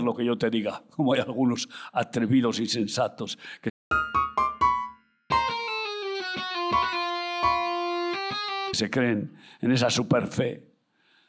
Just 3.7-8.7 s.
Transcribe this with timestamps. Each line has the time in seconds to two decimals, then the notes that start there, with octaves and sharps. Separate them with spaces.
3.91 D#6 F6
4.15 C#6 D#6
4.37 C6 D6
4.61 B5 C#6
5.31 C5 A#5 C6
5.50 A#4
5.68 A4
5.85 G#4
6.02 G4
6.20 F#4
6.37 F#4
6.54 F4
6.73 F4 B5 C#6
6.82 F#4
6.93 F4
7.43 B5 C#6
8.13 G4
8.31 G#4
8.48 G4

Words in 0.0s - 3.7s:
lo que yo te diga, como hay algunos atrevidos y sensatos que